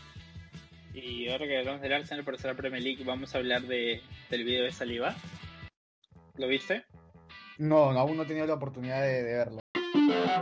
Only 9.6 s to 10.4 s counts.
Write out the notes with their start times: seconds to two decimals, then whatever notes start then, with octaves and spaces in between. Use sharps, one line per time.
9.76 F4
9.95 D4
10.09 C4 A4
10.24 F3 F#5